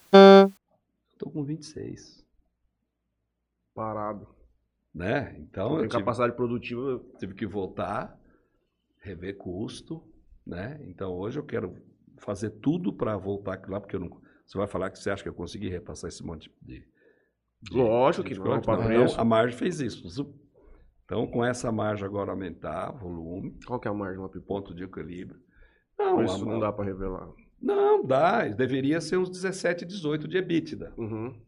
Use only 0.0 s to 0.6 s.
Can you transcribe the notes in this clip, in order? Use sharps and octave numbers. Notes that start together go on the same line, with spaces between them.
G3